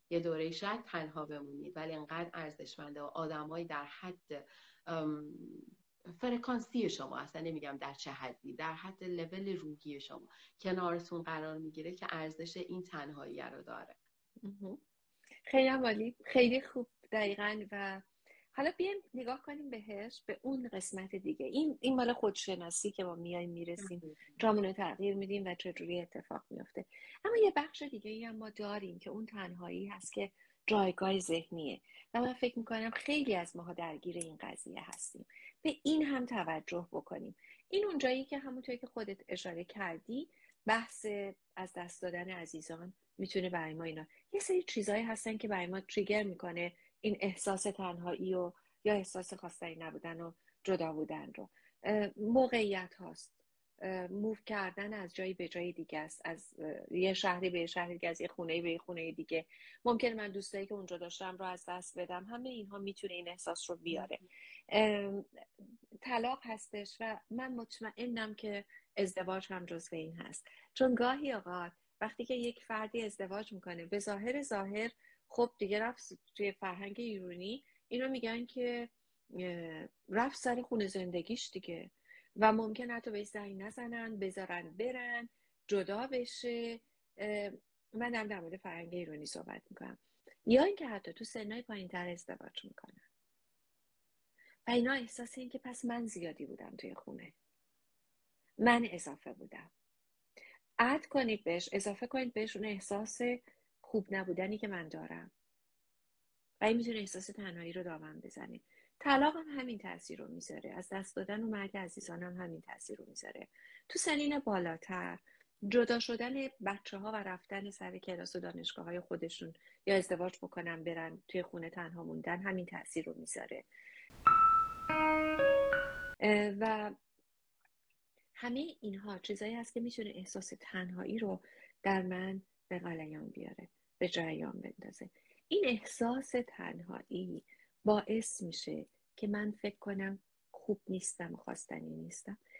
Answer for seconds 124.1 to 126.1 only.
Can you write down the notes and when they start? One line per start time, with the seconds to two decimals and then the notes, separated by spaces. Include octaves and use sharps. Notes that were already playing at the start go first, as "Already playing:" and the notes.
124.27 E6
124.90 D#4
125.39 C#5
125.73 F#6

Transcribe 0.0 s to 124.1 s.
یه دوره شاید تنها بمونید ولی انقدر ارزشمنده و آدمایی در حد فرکانسی شما اصلا نمیگم در چه حدی در حد لول روحی شما. کنارتون قرار می‌گیره که ارزش این تنهایی رو داره. خیلی عالی. خیلی خوب دقیقا. و حالا بیایم نگاه کنیم بهش به اون قسمت دیگه. این این مال خودشناسی که ما میایم می‌رسیم جامون رو تغییر میدیم و چجوری اتفاق میفته اما یه بخش دیگه ای هم ما داریم که اون تنهایی هست که جایگاه ذهنیه. و من فکر می‌کنم خیلی از ماها درگیر این قضیه هستیم. به این هم توجه بکنیم. این اون جایی که همونطوری که خودت اشاره کردی بحث از دست دادن عزیزان می‌تونه برای ما اینا یه سری چیزهایی هستن که برای ما تریگر می‌کنه این احساس تنهایی و یا احساس خواستنی نبودن و جدا بودن رو. موقعیت هاست. موو کردن از جایی به جای دیگه است. از یه شهری به شهری دیگه از یه خونه به یه خونه دیگه. ممکن من دوستایی که اونجا داشتم رو از دست بدم. همه اینها می‌تونه این احساس رو بیاره. طلاق هستش و من مطمئنم که ازدواج هم جزو این هست. چون گاهی اوقات وقتی که یک فردی ازدواج می‌کنه به ظاهر ظاهر خب دیگه رفت توی فرهنگ ایرونی اینو میگن که رفت سر خونه زندگیش دیگه. و ممکن حتی به زنگ نزنن بذارن برن جدا بشه. من دارم در مورد فرهنگ ایرانی صحبت می‌کنم. یا اینکه حتی تو سنهای پایین تر ازدواج می‌کنن. و اینا احساس این که پس من زیادی بودم توی خونه. من اضافه بودم. اد کنید بهش اضافه کنید بهش اون احساس خوب نبودنی که من دارم. و این می‌تونه احساس تنهایی رو دامن بزنه. طلاق هم همین تاثیر رو می‌ذاره. از دست دادن و مرگ عزیزان هم همین تاثیر رو می‌ذاره. تو سنین بالاتر جدا شدن بچه ها و رفتن سر کلاس و دانشگاه های خودشون یا ازدواج بکنن برن توی خونه تنها موندن همین تاثیر رو می‌ذاره.